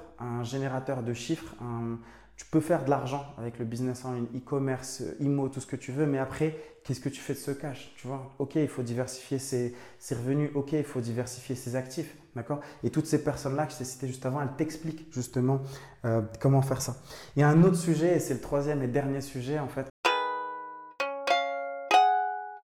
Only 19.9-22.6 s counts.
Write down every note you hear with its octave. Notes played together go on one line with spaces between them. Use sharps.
D#3 G#4 B4
C#4
C#4 F5
G#4 F#5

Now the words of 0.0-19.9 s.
un générateur de chiffres, un, tu peux faire de l'argent avec le business en ligne, e-commerce, IMO, tout ce que tu veux, mais après, qu'est-ce que tu fais de ce cash Tu vois, ok, il faut diversifier ses, revenus, ok, il faut diversifier ses actifs, d'accord? Et toutes ces personnes-là que je t'ai citées juste avant, elles t'expliquent justement euh, comment faire ça. Il y a un autre sujet, et c'est le troisième et dernier sujet en fait